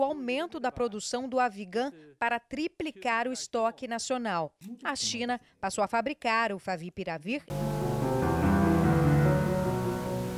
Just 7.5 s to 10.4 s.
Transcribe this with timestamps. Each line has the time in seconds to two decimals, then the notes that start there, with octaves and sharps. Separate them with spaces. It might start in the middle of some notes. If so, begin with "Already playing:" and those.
Already playing: G1
7.61 A3
7.81 B2
8.02 C3
8.22 E2
8.42 G2
8.63 E3
8.83 D2
9.04 D3
9.25 F#3
9.45 F#3
9.65 B2
9.85 B2
10.06 F#3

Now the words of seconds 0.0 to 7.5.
o aumento da produção do Avigan para triplicar o estoque nacional. A China passou a fabricar o Favipiravir